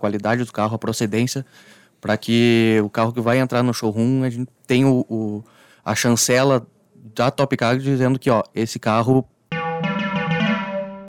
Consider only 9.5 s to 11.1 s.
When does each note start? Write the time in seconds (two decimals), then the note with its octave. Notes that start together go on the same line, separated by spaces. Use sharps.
9.52 E3
9.83 G3
9.99 G3
10.15 E3
10.31 E3
10.40 A3
10.46 G3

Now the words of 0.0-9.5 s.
qualidade do carro, a procedência, para que o carro que vai entrar no showroom a gente tenha o, o- a chancela da Top Car dizendo que ó, esse carro